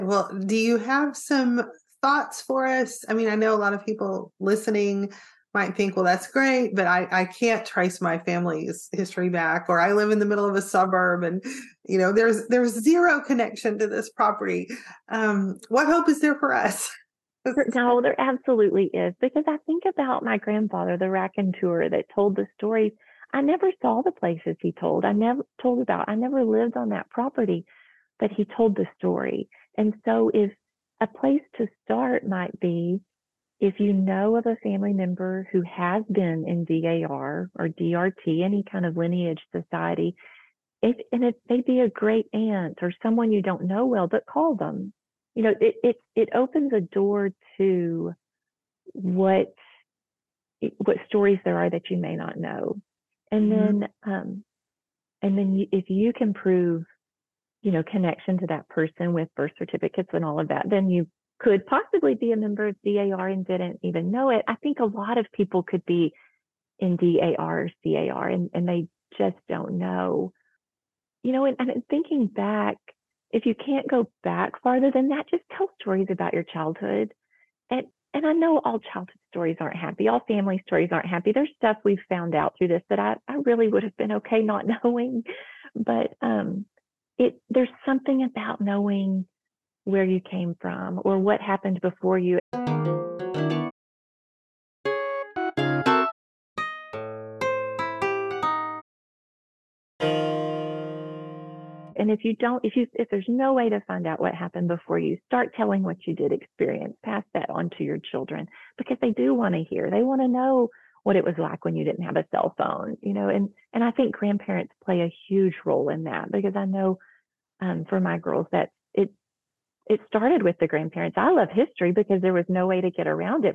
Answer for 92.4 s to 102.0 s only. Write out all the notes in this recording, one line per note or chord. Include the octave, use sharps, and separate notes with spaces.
B3
D#3 G#3 A#3 D6
F3
F#3
D#3 D4 E4
B3 D5 A5 C#6
G#4 C#5
E4 F#4 F#5
C#3 D#4 F4 G#4 F5
C4 F#4 A4 A#4 E5 A5
D#5
A2
C5
E4
G4
F#5
D#4
D#3 F3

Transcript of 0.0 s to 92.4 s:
Well, do you have some thoughts for us? I mean, I know a lot of people listening might think, well, that's great, but I, I can't trace my family's history back, or I live in the middle of a suburb and, you know, there's, there's zero connection to this property. Um, what hope is there for us? No, there absolutely is because I think about my grandfather, the raconteur that told the stories. I never saw the places he told. I never told about. I never lived on that property, but he told the story. And so if a place to start might be if you know of a family member who has been in DAR or DRT, any kind of lineage society, if, and it may be a great aunt or someone you don't know well, but call them you know, it, it, it opens a door to what, what stories there are that you may not know. And mm-hmm. then, um, and then you, if you can prove, you know, connection to that person with birth certificates and all of that, then you could possibly be a member of DAR and didn't even know it. I think a lot of people could be in DAR or CAR and, and they just don't know. You know, and, and thinking back if you can't go back farther than that, just tell stories about your childhood. And and I know all childhood stories aren't happy. All family stories aren't happy. There's stuff we've found out through this that I, I really would have been okay not knowing. But um it there's something about knowing where you came from or what happened before you.